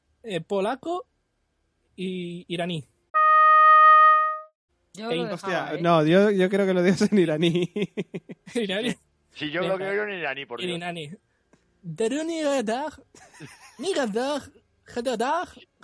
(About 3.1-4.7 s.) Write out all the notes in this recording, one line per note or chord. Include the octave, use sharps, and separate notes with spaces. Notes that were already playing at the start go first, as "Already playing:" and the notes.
D#5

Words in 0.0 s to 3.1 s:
eh, polaco y iraní.